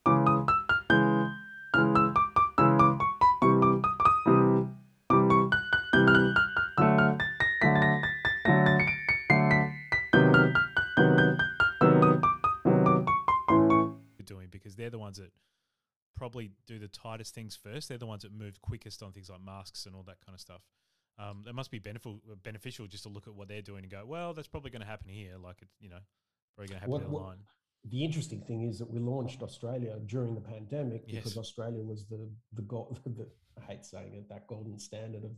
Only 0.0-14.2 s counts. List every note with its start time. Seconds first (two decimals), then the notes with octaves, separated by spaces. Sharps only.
0.06 C#3 E3 G#3 D6
0.27 D#6
0.48 E6
0.69 F6
0.90 C#3 E3 G#3 G6
1.74 C#3 E3 G#3 F6
1.95 E6
2.16 D6
2.36 D6
2.58 C#3 E3 G#3 E6
2.79 D6
3.00 C#6
3.21 B5
3.42 C3 E3 G3 C#6
3.62 D6
3.84 D#6
4.00 D6
4.05 D#6
4.26 C3 E3 G3
5.10 C3 E3 G3 D6
5.30 C#6
5.52 F#6
5.73 F#6
5.93 C3 E3 G3 G6
6.08 F6
6.15 F#6
6.36 F6
6.57 F6
6.78 D3 F#3 A3 E6
6.98 F6
7.20 A6
7.40 A#6
7.62 D3 F#3 A3 B6
7.75 A6
7.82 A#6
8.03 A6
8.25 A6
8.45 D3 F#3 A3 A#6
8.66 A6
8.80 C#7
8.87 D7
9.09 C#7
9.29 D3 F#3 A3 C7
9.51 B6
9.92 B6
10.13 C3 D#3 F#3 B3 G6
10.34 F6
10.55 F6
10.77 F#6
10.97 C3 D#3 F#3 B3 G6
11.18 G6
11.39 G6
11.60 F6
11.81 C3 D#3 F#3 B3 E6
12.02 D#6
12.23 D6
12.44 D#6
12.65 C3 D#3 F#3 B3
12.86 D6
13.07 C#6
13.28 C6
13.48 A2 E3 A3 C#4 C6
13.70 C#6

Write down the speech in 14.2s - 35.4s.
are doing, because they're the ones that probably do the tightest things first. They're the ones that move quickest on things like masks and all that kind of stuff. Um, it must be beneficial, beneficial just to look at what they're doing and go, well, that's probably going to happen here. Like it's, you know, probably going to happen what, down the interesting thing is that we launched Australia during the pandemic yes. because Australia was the the, gold, the I hate saying it that golden standard of